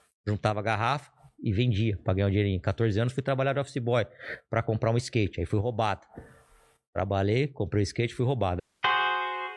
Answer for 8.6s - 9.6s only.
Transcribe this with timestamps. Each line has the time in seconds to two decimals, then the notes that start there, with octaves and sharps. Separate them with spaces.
8.84 F#4 G#4 C5